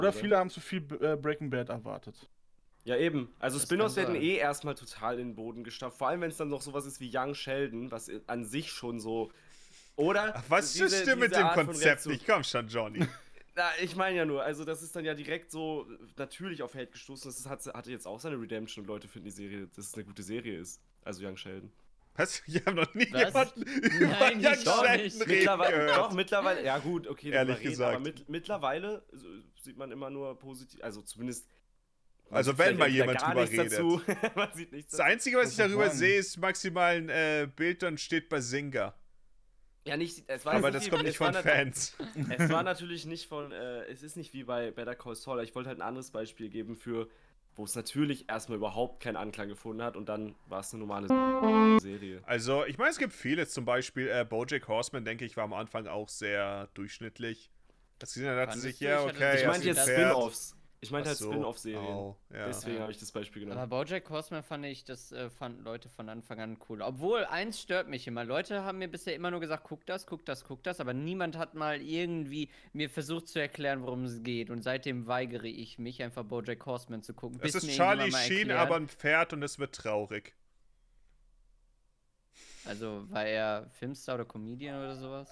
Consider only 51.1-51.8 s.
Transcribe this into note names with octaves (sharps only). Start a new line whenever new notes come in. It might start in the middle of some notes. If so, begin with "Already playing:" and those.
Already playing: C4
A3